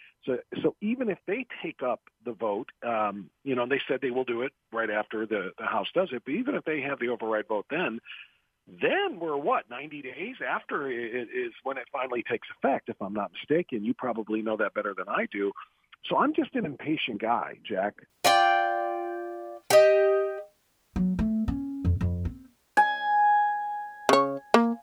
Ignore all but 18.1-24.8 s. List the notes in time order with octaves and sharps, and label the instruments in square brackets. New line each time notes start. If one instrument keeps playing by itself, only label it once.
[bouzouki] F4 D5 G5
G4 D#5
[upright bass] F#3
A3
C#4
F2
F2
C4
[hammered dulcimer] G#5
[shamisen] C#3 C#5
A#3